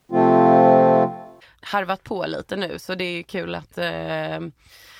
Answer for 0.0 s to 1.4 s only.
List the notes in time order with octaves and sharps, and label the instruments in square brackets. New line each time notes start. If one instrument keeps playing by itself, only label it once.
[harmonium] C3 F3 A3 C4 F4